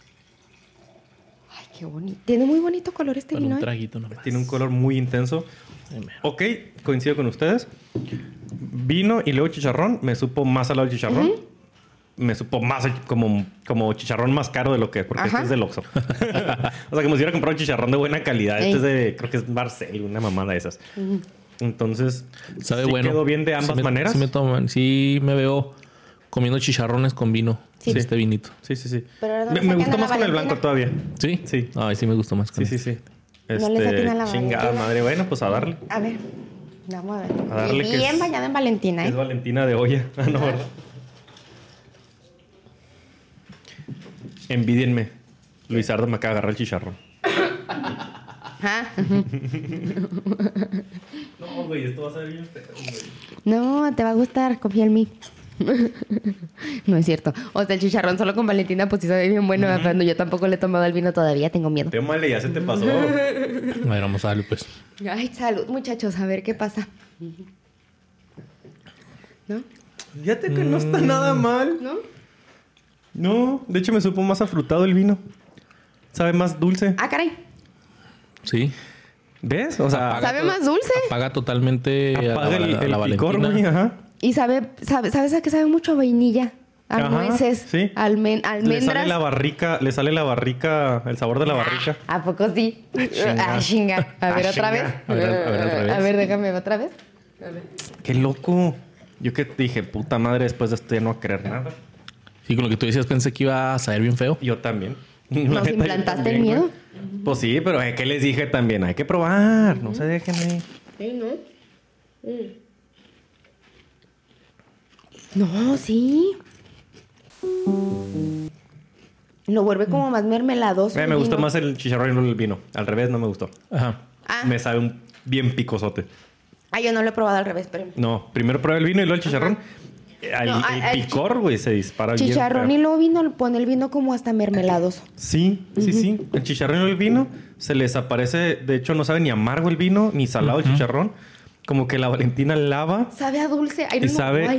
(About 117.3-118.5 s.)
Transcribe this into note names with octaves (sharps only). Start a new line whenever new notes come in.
F#4
G3
G2
D#3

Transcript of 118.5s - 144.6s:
Lo vuelve como más mermeladoso. Eh, el me gustó más el chicharrón y no el vino. Al revés, no me gustó. Ajá. Ah. Me sabe un bien picosote. Ah, yo no lo he probado al revés, pero. No, primero prueba el vino y luego el chicharrón. El, No, el al- al picor, güey, se dispara bien Chicharrón y luego vino, pone el vino como hasta mermeladoso. Sí, sí, sí. El chicharrón y el vino se les aparece. De hecho, no sabe ni amargo el vino ni salado el chicharrón. Como que la Valentina lava Sabe a dulce. Ay, no, y sabe, ay.